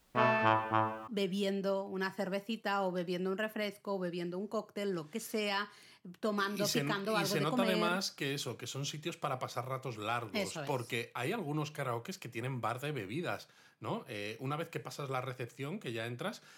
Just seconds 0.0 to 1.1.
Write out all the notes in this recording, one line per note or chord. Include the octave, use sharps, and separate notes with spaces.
B2 A3
A2
A2